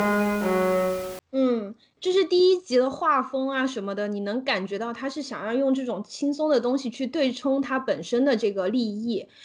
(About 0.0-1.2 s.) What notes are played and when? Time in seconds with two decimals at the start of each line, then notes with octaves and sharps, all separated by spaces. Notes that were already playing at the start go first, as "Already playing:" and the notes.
Already playing: G#3
0.41 F#3